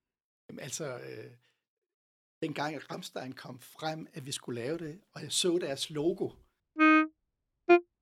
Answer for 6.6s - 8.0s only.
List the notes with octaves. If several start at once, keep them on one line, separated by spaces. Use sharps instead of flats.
D#4
F4